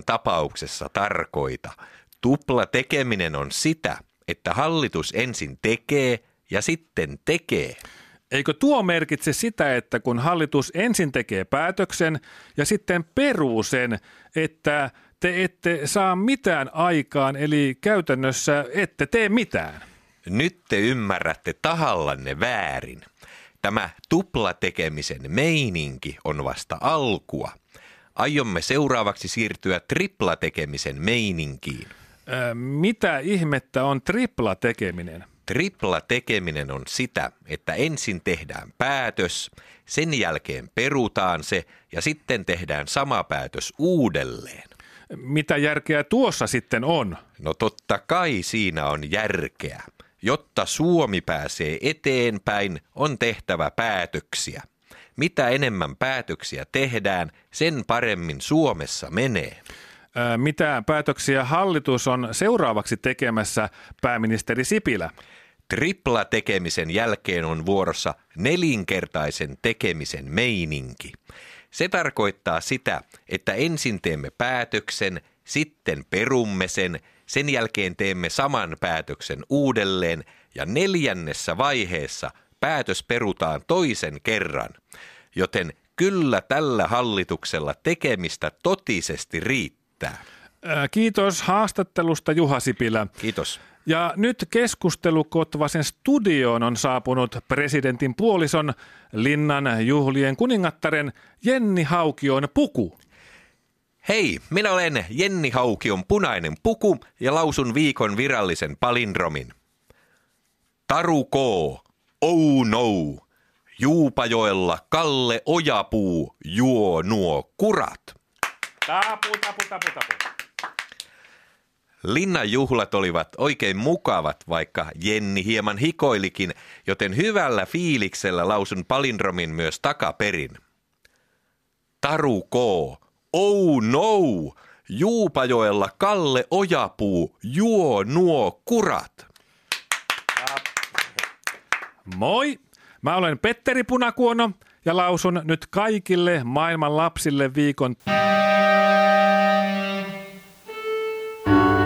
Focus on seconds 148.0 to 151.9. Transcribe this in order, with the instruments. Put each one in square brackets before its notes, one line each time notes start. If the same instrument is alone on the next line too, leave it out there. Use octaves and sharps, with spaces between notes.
[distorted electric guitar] G3 [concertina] D#5 G5
[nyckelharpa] A4
[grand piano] G2 [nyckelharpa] F#4 A4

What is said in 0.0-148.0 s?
tapauksessa tarkoita. Tupla tekeminen on sitä, että hallitus ensin tekee ja sitten tekee. Eikö tuo merkitse sitä, että kun hallitus ensin tekee päätöksen ja sitten peruu sen, että te ette saa mitään aikaan, eli käytännössä ette tee mitään? Nyt te ymmärrätte tahallanne väärin. Tämä tuplatekemisen meininki on vasta alkua. Aiomme seuraavaksi siirtyä triplatekemisen meininkiin. Ö, mitä ihmettä on tripla tekeminen? Tripla tekeminen on sitä, että ensin tehdään päätös, sen jälkeen perutaan se ja sitten tehdään sama päätös uudelleen. Mitä järkeä tuossa sitten on? No totta kai siinä on järkeä. Jotta Suomi pääsee eteenpäin, on tehtävä päätöksiä. Mitä enemmän päätöksiä tehdään, sen paremmin Suomessa menee. Mitä päätöksiä hallitus on seuraavaksi tekemässä, pääministeri Sipilä? Tripla tekemisen jälkeen on vuorossa nelinkertaisen tekemisen meininki. Se tarkoittaa sitä, että ensin teemme päätöksen, sitten perumme sen, sen jälkeen teemme saman päätöksen uudelleen ja neljännessä vaiheessa päätös perutaan toisen kerran. Joten kyllä tällä hallituksella tekemistä totisesti riittää. Ö, Kiitos haastattelusta Juha Sipilä. Kiitos. Ja nyt keskustelukotvasen studioon on saapunut presidentin puolison Linnan juhlien kuningattaren Jenni Haukion puku. Hei, minä olen Jenni Haukion punainen puku ja lausun viikon virallisen palindromin. Taru K. Oh no. Juupajoella Kalle Ojapuu juo nuo kurat. Tapu, tapu, tapu, tapu. Linnan juhlat olivat oikein mukavat, vaikka Jenni hieman hikoilikin, joten hyvällä fiiliksellä lausun palindromin myös takaperin. Taru K. Oh no! Juupajoella Kalle Ojapuu juo nuo kurat. Moi! Mä olen Petteri Punakuono ja lausun nyt kaikille maailman lapsille viikon